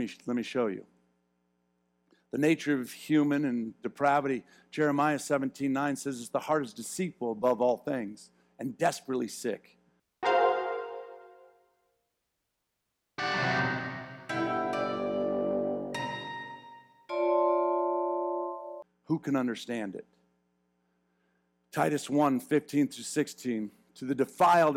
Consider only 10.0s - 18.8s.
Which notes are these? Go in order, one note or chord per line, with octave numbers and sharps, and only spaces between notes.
F#4 G#4 A#4 C5 F5
G4 D5 F#5
C3 F#3
D#4
G1 E4 F#5 G5
D5
A#5
F4 C#5 D5 E5 A5 C6